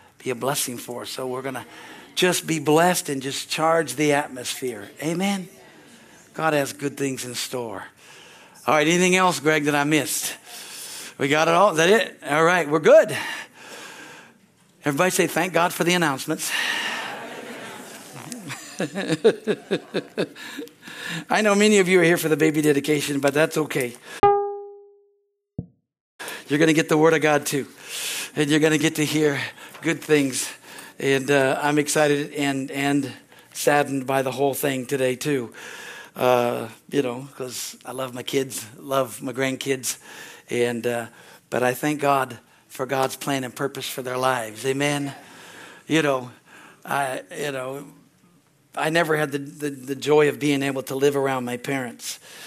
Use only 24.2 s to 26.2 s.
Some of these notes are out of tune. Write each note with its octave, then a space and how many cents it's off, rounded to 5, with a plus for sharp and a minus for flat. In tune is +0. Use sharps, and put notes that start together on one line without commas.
G#4 -45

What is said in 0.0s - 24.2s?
be a blessing for us. So we're going to just be blessed and just charge the atmosphere. Amen. God has good things in store. All right, anything else, Greg, that I missed? We got it all? Is that it? All right, we're good. Everybody say thank God for the announcements. I know many of you are here for the baby dedication, but that's okay.